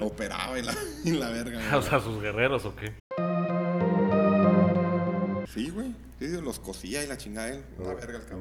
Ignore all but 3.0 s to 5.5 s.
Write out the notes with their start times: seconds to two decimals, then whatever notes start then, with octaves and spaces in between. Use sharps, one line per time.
3.11 C5
3.17 F3 D#5
3.49 F3 C5
3.81 G2 A#4
4.12 G2 D#5
4.43 F3 C5
4.75 F3 C5
5.07 G2